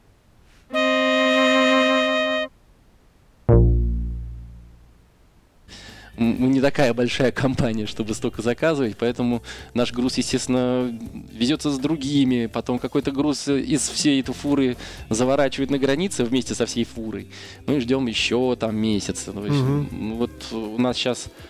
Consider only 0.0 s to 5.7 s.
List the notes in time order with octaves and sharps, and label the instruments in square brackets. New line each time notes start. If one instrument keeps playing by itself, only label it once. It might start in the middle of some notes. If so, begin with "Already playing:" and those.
[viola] C4 [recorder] D#5
[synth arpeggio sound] A#1 A#2